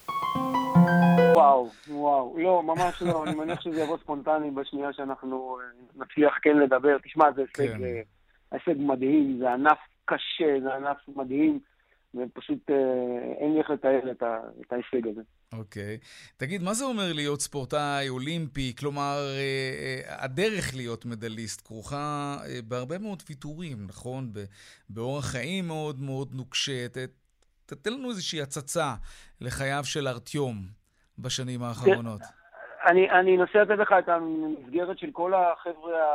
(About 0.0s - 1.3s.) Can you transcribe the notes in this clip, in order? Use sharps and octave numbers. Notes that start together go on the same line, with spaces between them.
C#6
C6
C4
B5
F3
G6
G#5
B4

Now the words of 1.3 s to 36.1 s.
וואו, וואו. לא, ממש לא. אני מניח שזה יבוא ספונטני בשנייה שאנחנו אה, נצליח כן לדבר. תשמע, זה הישג, כן. הישג מדהים, זה ענף קשה, זה ענף מדהים. ופשוט אין לי איך לתאר את ההישג הזה. אוקיי. Okay. תגיד, מה זה אומר להיות ספורטאי אולימפי? כלומר, אה, אה, הדרך להיות מדליסט כרוכה אה, בהרבה מאוד ויתורים, נכון? באורח חיים מאוד מאוד נוקשה. תתן לנו איזושהי הצצה לחייו של ארטיום בשנים האחרונות. אני, אני אנסה לתת לך את המסגרת של כל החבר'ה,